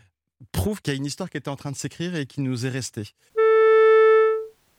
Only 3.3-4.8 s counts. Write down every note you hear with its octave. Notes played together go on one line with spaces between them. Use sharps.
A4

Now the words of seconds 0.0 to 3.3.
prouve qu'il y a une histoire qui était en train de s'écrire et qui nous est restée.